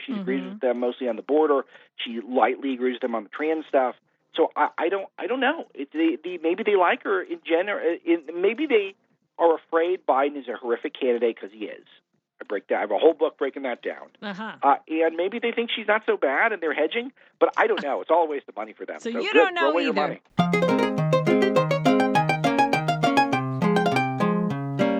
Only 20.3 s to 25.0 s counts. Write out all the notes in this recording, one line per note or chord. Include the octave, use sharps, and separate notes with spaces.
F3 F5
G#4
C5
G#3 C4 A#4
A#4
G#4
D#3
C5
G#3 C4 F4
G4
D#3 C5
C#5
G#3 C4 F5
G5
D#3 G#5
G5
A#3 C#4 F5
G#5
D#3 G5
F5
A#3 C#4 F5
G#5
C3 G5
F3 G#3
G5
F5
C3 G5
F3 G#3
C#3
G3 A#3 C#4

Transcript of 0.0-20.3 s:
She mm-hmm. agrees with them mostly on the border. She lightly agrees with them on the trans stuff. So I, I don't I don't know. It, they, they, maybe they like her in general. Maybe they are afraid Biden is a horrific candidate because he is. I break down. I have a whole book breaking that down. Uh-huh. Uh, and maybe they think she's not so bad, and they're hedging. But I don't know. It's all a waste of money for them. So, so you good, don't know either.